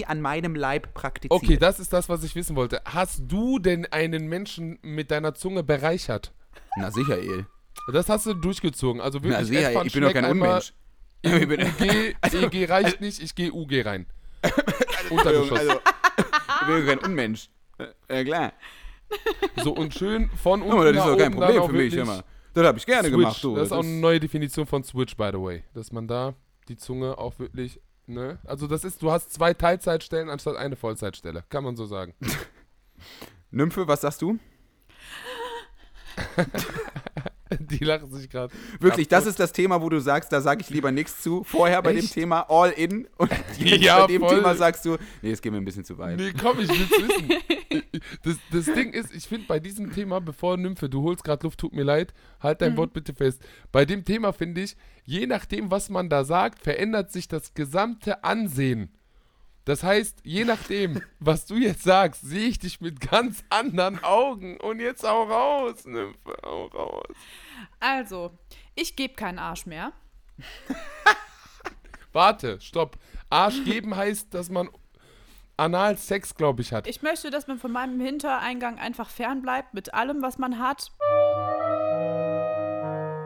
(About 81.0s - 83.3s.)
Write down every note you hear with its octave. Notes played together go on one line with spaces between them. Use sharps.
G#2 D5
G#2
D#5
G#2 E5
D#5
E3
G#2
G#2
D#3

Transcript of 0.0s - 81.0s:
an meinem Leib praktiziert. okay, das ist das, was ich wissen wollte. Hast du denn einen Menschen mit deiner Zunge bereichert? Na sicher, El. Das hast du durchgezogen. Also wirklich Na sicher, ich bin doch kein Unmensch. Ich bin- UG, EG reicht nicht, ich gehe UG rein. Untergeschoss. Also, ich bin doch kein Unmensch. Ja, klar. So und schön von unten Aber das ist doch kein Problem für mich, mal. Das habe ich gerne Switch. gemacht, du. Das ist auch eine neue Definition von Switch, by the way. Dass man da die Zunge auch wirklich, ne? Also das ist, du hast zwei Teilzeitstellen anstatt eine Vollzeitstelle. Kann man so sagen. Nymphe, was sagst du? die lachen sich gerade. Wirklich, das ist das Thema, wo du sagst, da sage ich lieber nichts zu. Vorher bei dem Echt? Thema All In und jetzt Ja, bei dem voll. Thema sagst du, nee, es geht mir ein bisschen zu weit. Nee, komm, ich will's wissen. Das, das Ding ist, ich finde bei diesem Thema, bevor Nymphe, du holst gerade Luft, tut mir leid, halt dein Wort bitte fest. Bei dem Thema finde ich, je nachdem, was man da sagt, verändert sich das gesamte Ansehen. Das heißt, je nachdem, was du jetzt sagst, sehe ich dich mit ganz anderen Augen. Und jetzt auch raus, Nymphe, auch raus. Also, ich gebe keinen Arsch mehr. Warte, stopp. Arsch geben heißt, dass man Analsex, glaube ich, hat. Ich möchte, dass man von meinem Hintereingang einfach fernbleibt mit allem, was man hat.